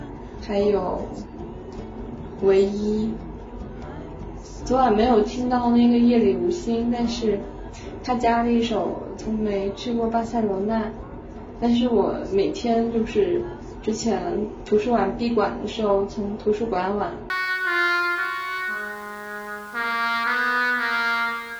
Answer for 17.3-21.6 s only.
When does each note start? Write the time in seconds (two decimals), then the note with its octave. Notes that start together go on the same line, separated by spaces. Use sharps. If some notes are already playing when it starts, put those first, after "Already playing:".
Already playing: F#4
17.66 F4
18.18 F#4
18.70 G#3
19.74 A#3
20.26 B3
20.79 A#3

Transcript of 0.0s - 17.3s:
还有唯一。昨晚没有听到那个夜里无心，但是他加了一首从没去过巴塞罗那，但是我每天就是之前图书馆闭馆的时候，从图书馆往